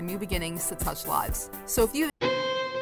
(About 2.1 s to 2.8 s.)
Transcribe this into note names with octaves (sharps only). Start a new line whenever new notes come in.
C5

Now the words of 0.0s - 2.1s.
new beginnings to touch lives. So if you have